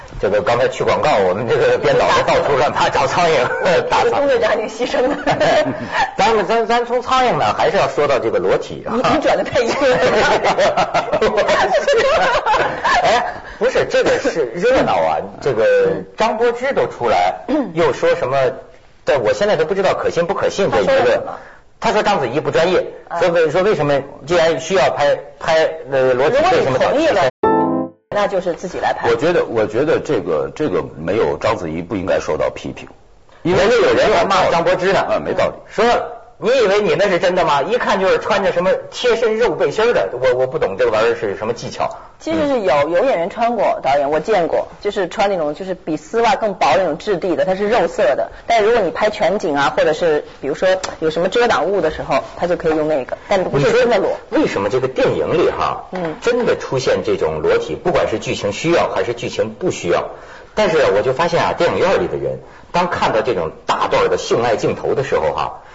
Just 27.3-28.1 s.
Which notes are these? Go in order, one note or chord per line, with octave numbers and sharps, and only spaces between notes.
G#2 E3 C4 E4 A4 A5